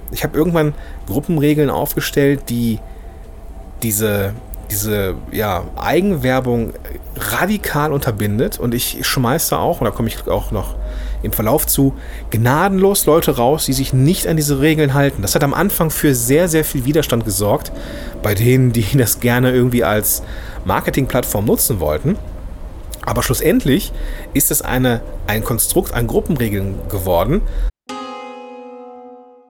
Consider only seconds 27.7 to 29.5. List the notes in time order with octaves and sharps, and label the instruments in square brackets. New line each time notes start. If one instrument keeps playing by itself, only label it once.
[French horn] B3 [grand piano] C4 [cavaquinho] G#4